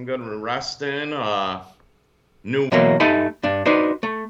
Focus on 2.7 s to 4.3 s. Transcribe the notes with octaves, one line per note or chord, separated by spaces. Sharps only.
B2 D3 E3 F#3 A#3
G2 A3 D#4 A4 G#5 B5
G2 D4
D4 D#4 F#4 B4 C5
A3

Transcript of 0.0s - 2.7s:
good rest in. Uh, new